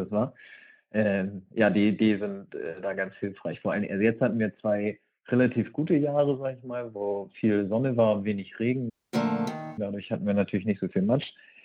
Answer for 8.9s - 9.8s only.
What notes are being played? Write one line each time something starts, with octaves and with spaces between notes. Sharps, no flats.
A#2 D3 F3 A3 A#3
D#3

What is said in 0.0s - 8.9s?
das war. Ähm, ja, die, die sind äh, da ganz hilfreich. Vor allem, also jetzt hatten wir zwei relativ gute Jahre, sag ich mal, wo viel Sonne war, wenig Regen.